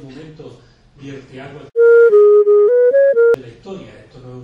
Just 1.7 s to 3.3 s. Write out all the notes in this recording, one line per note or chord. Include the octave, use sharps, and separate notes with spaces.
A#4
G#4
G#4
B4
C#5
A#4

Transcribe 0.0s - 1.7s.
momento vierteaguas